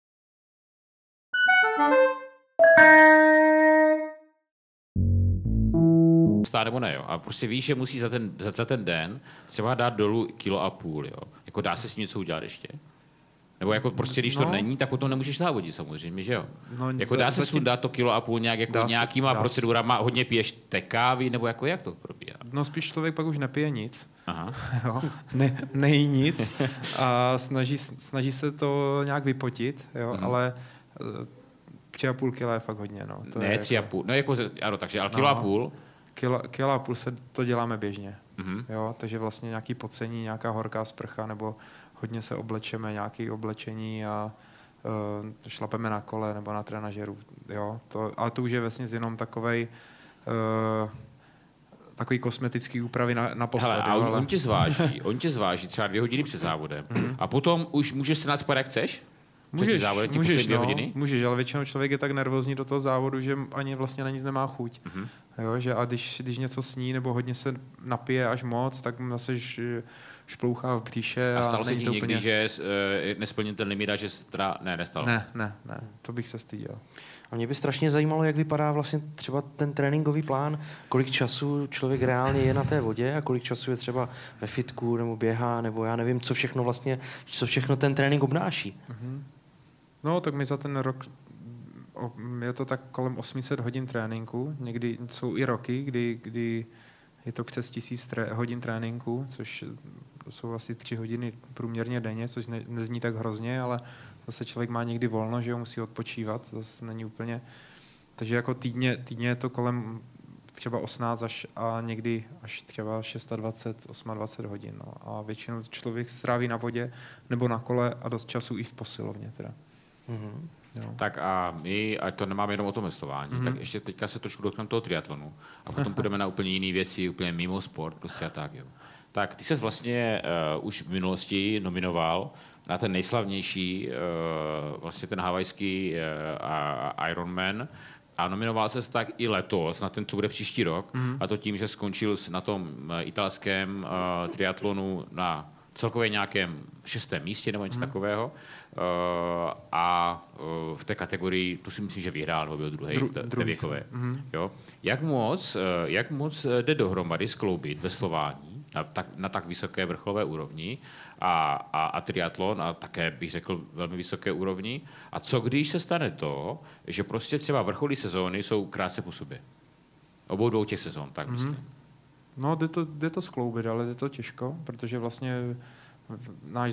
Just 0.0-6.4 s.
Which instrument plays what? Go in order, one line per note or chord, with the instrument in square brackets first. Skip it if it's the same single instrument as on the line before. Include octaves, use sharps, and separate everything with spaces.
[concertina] F#6
F#5
A4
D4
C5
[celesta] E5 G#6
[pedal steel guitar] D#4 [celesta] G6 A6
[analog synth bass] F#1
A1
E3
G#2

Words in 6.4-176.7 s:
stát nebo ne, jo. A prostě víš, že musí za ten, za, za ten den třeba dát dolů kilo a půl, jo. Jako dá se s tím něco udělat ještě? Nebo jako prostě, když to No. není, tak potom nemůžeš závodit samozřejmě, že jo? No, jako za- dá se zatím- sundat to kilo a půl nějak jako Dá nějakýma dá se. procedurama, hodně piješ tekávy, nebo jako jak to probíhá? No spíš člověk pak už nepije nic, Aha. jo. Ne, nejí nic a snaží, snaží se to nějak vypotit, jo, Mhm. ale eh, tři a půl kila je fakt hodně. No. To ne, je tři a půl. No jako, ano, takže, ale kilo a No. půl. Kilo, kilo a půl se to děláme běžně. Mhm. Jo, takže vlastně nějaký pocení, nějaká horká sprcha, nebo hodně se oblečeme, nějaké oblečení a uh, šlapeme na kole nebo na trenažeru. Jo, to, ale to už je vlastně jenom takovej uh, takový kosmetický úpravy na, na posled. Hele, a on, ale- on tě zváží, on tě zváží třeba dvě hodiny před závodem. A potom už můžeš se nadspat, jak chceš? Můžeš, závodem, ty můžeš, dvě no, hodiny? můžeš, ale většinou člověk je tak nervózní do toho závodu, že ani vlastně na nic nemá chuť. Mhm. Jo, že a když, když něco sní nebo hodně se napije až moc, tak zase šplouchá v bříše. A stalo se není ti to někdy, úplně... že uh, nesplnil ten limit a že teda... Ne, nestalo. Ne, ne, ne, to bych se styděl. A mě by strašně zajímalo, jak vypadá vlastně třeba ten tréninkový plán, kolik času člověk reálně je na té vodě a kolik času je třeba ve fitku nebo běhá, nebo já nevím, co všechno vlastně, co všechno ten trénink obnáší. No, tak my za ten rok, je to tak kolem 800 hodin tréninku, někdy jsou i roky, kdy, kdy je to přes 1000 tré, hodin tréninku, což jsou asi 3 hodiny průměrně denně, což ne, nezní tak hrozně, ale zase člověk má někdy volno, že jo, musí odpočívat, to zase není úplně... Takže jako týdně, týdně je to kolem třeba 18 až a někdy až třeba 26, 28 hodin. No. A většinou člověk stráví na vodě nebo na kole a dost času i v posilovně. Teda. Mhm. Jo. Tak a my, a to nemáme jenom o tom veslování, Mhm. mm-hmm. tak ještě teďka se trošku dotkneme toho triatlonu a potom půjdeme na úplně jiné věci, úplně mimo sport, prostě a tak, jo. Tak ty se vlastně uh, už v minulosti nominoval na ten nejslavnější, uh, vlastně ten havajský uh, Ironman a nominoval se tak i letos na ten, co bude příští rok mm-hmm. a to tím, že skončil s- na tom eh, italském uh, triatlonu na celkově nějakém šestém místě nebo něco hmm. takového. Uh, a uh, v té kategorii, tu si myslím, že vyhrál, nebo byl druhý Dru- v té, věkové. Mhm. Jo? Jak moc, uh, jak moc eh, jde dohromady skloubit veslování na tak, na tak vysoké vrcholové úrovni a, a, a triatlon a také bych řekl velmi vysoké úrovni. A co když se stane to, že prostě třeba vrcholí sezóny jsou krátce po sobě? Obou dvou těch sezón, tak Mhm. myslím. No, jde to, jde to skloubit, ale jde to těžko, protože vlastně náš